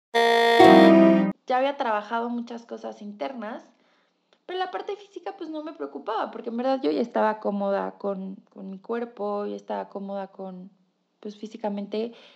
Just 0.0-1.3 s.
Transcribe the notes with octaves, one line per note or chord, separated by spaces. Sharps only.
A#3
F3 G3 C4 D#4 E4 F#4